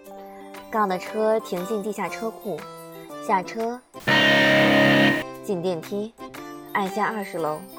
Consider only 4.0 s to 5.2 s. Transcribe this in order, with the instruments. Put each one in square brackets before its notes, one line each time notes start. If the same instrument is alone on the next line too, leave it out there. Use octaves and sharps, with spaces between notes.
[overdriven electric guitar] C#2 D#4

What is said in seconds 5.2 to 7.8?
进电梯，按下二十楼。